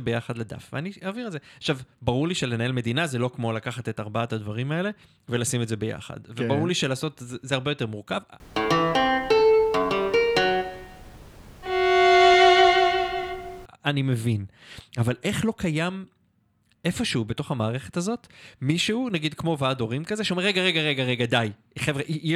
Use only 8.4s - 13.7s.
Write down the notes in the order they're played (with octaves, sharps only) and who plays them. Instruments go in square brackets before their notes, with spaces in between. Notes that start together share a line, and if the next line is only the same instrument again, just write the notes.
[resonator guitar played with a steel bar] A2
E3
C4
A4
F#2
G3
A#4
F#3
[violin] F#4 F5